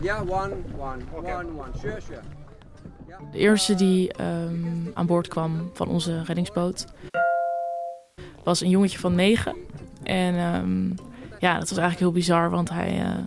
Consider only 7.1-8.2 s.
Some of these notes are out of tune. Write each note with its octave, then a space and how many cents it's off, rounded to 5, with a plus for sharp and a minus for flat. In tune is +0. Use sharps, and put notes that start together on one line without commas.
C5 +0 F5 -30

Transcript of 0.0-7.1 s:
Yeah, one, one, okay. one, one. Sure, sure. De eerste die um, aan boord kwam van onze reddingsboot